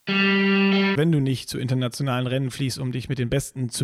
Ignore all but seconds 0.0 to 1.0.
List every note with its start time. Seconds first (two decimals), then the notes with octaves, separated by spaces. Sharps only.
0.08 G3
0.73 G3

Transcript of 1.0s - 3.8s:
wenn du nicht zu internationalen Rennen fliegst, um dich mit den Besten zu